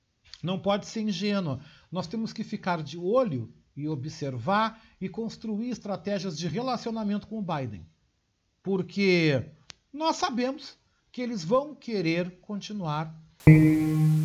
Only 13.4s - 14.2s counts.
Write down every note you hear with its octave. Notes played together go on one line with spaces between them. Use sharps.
D#3